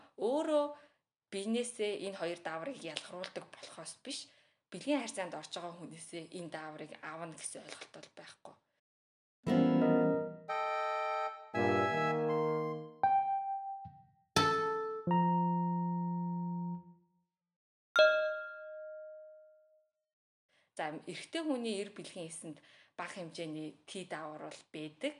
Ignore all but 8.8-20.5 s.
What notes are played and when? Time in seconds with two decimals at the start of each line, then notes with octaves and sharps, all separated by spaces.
9.47 E3 F3 G3 A#3 B3 C#4 E4
9.81 A#4 D#5
10.49 A4 D#5 G5
11.54 G2 A#2 E5 G#5 E6
11.91 D#3 A#3
12.29 C6
13.03 G5
14.36 A4
15.07 F3 A#5
17.96 D#5 F6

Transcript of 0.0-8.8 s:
өөрөө биенээсээ энэ хоёр дааврыг ялгаруулдаг болохоос биш бэлгийн харьцаанд орж байгаа хүнээсээ энэ дааврыг аавна гэсэн ойлголт бол байхгүй.